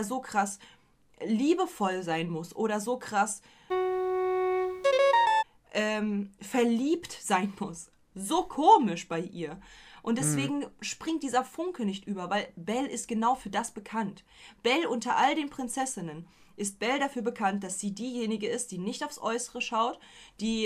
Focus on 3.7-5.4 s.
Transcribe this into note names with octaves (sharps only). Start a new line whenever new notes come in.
F#4
C#5
C5
C#5
A#5
A5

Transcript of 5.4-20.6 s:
ähm, verliebt sein muss. So komisch bei ihr. Und deswegen springt dieser Funke nicht über, weil Belle ist genau für das bekannt. Belle unter all den Prinzessinnen ist Belle dafür bekannt, dass sie diejenige ist, die nicht aufs Äußere schaut, die